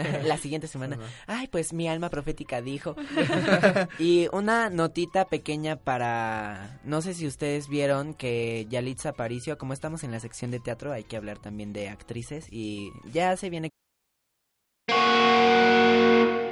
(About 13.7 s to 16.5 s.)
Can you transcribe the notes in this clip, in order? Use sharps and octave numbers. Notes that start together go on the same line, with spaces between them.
A#3 F#4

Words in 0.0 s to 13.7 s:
la siguiente semana. Ay, pues mi alma profética dijo. y una notita pequeña para, no sé si ustedes vieron que Yalitza Aparicio, como estamos en la sección de teatro, hay que hablar también de actrices y ya se viene